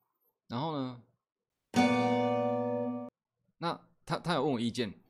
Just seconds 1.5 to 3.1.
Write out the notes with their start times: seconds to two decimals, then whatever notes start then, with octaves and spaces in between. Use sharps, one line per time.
1.74 A#2 B3 D5